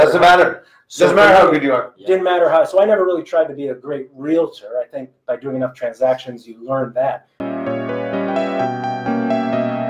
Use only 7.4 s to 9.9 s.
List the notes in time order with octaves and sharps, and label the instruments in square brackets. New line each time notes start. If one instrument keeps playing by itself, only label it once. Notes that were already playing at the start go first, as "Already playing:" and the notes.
Already playing: [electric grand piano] A#2 G3 C#4 D#5 E5
A#2 C#5
B4
G3 C#4 D#5
G5
E5
B2 G5
G5
A#3 C#4 G5
E5
B2 D#5